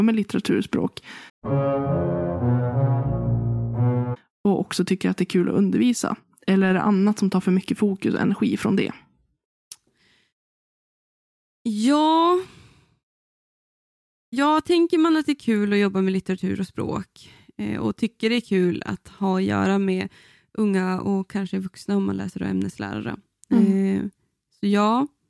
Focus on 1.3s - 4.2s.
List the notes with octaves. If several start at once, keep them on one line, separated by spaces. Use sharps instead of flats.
C#3
F2
B2
C#3
A#1
B2